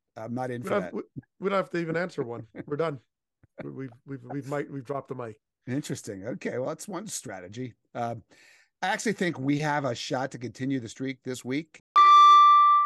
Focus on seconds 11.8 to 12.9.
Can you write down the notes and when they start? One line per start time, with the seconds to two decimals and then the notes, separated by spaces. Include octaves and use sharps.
11.96 D6 B6